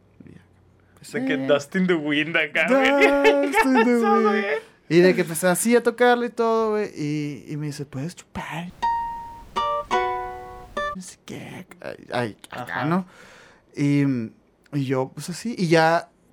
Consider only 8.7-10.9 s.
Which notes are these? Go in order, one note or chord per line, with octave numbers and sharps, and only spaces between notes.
A#5
A#4 D5 D6
F#4 B4 A5 C#6
D5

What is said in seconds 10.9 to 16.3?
No sé qué. Ay, ay, acá. ¿no? Y, y yo, pues así. Y ya